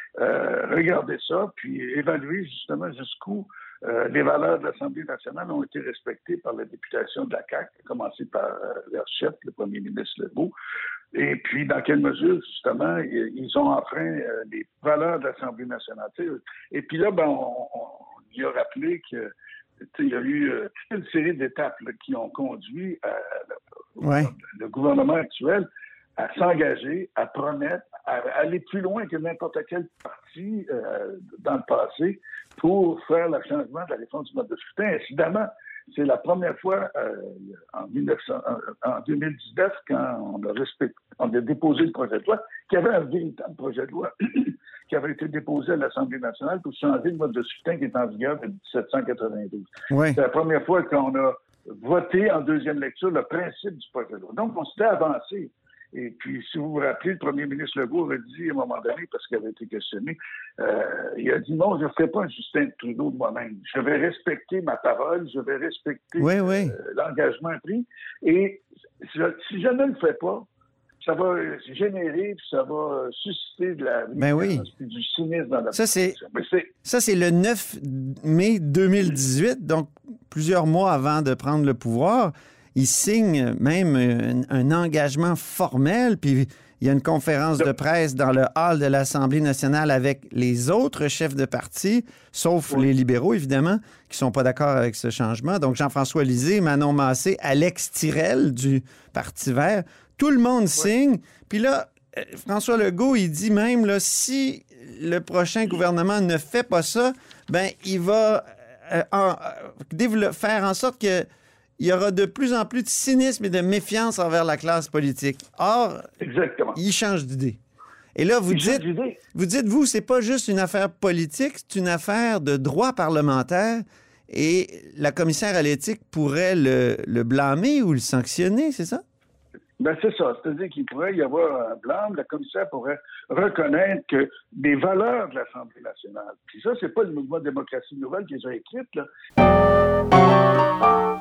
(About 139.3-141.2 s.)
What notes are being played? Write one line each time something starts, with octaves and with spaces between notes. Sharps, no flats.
E1 F#3 G#4 D5 G5
C3 F#3 F5 F#5 C#6
G4 D5 E5 A5
D#4 A#5
A4 F5 G5 D6